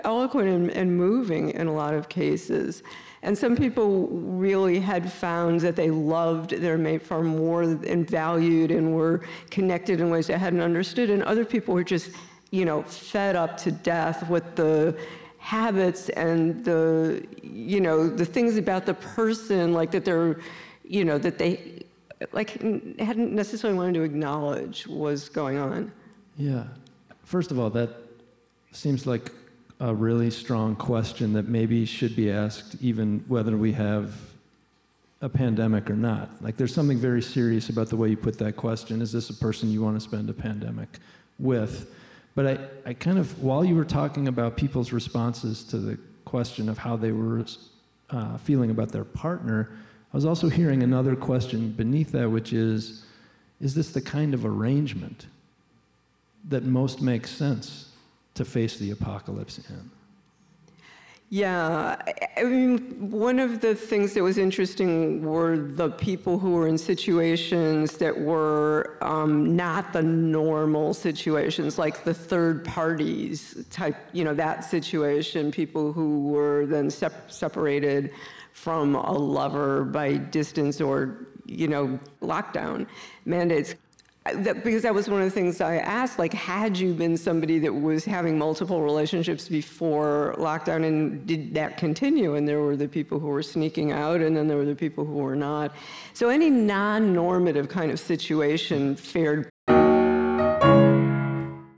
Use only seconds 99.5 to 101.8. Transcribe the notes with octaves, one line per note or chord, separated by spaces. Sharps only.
D#2 D#3 F#3 D#5
D#5
C#3 E3 G#3 C#5